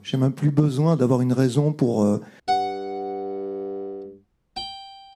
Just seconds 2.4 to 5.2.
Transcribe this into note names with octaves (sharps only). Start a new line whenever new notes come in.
G2 F#5
G5